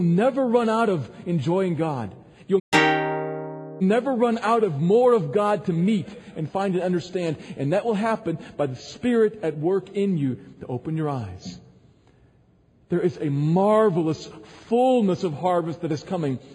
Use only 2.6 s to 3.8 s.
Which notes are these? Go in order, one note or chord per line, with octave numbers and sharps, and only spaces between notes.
D#3 C#4 G4 A#4 G5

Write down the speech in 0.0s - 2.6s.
never run out of enjoying God. You'll